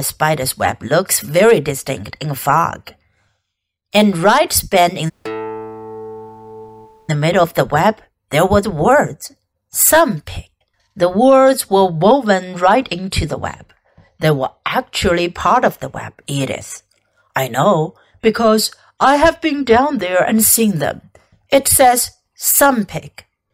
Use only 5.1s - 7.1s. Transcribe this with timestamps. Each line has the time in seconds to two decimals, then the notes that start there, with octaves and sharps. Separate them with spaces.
5.25 A2 A4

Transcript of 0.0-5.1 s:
a spider's web looks very distinct in a fog. And right span in